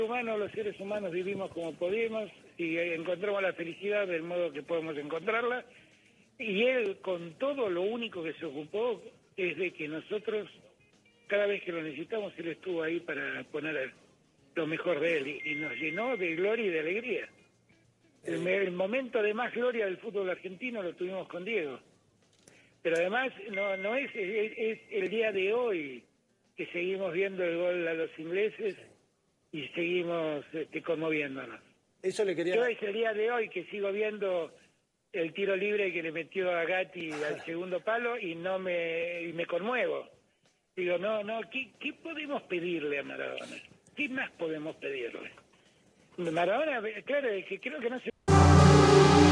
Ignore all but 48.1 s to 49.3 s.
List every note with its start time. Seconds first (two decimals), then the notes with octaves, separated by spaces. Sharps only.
48.28 F2 D3 F#3 G4
48.58 G#4
48.88 G4